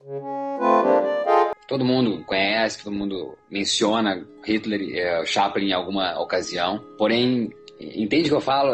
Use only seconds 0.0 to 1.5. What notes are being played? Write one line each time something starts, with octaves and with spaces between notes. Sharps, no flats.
C#3
C#4
A3 C4 F4 B4
F3 G3 A#3 C4 D4 G4
D5
F4 G#4 A4 D#5 F5 G5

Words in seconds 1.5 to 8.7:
Todo mundo conhece, todo mundo menciona Hitler, é, Chaplin em alguma ocasião. Porém, entende o que eu falo?